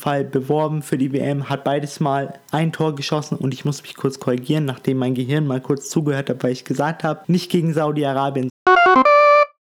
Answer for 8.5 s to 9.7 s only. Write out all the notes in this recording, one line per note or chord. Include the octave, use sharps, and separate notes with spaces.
F#4
F5
F#4
C4
D5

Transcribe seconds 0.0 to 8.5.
Fall beworben für die WM, hat beides mal ein Tor geschossen und ich muss mich kurz korrigieren, nachdem mein Gehirn mal kurz zugehört hat, weil ich gesagt habe, nicht gegen Saudi-Arabien,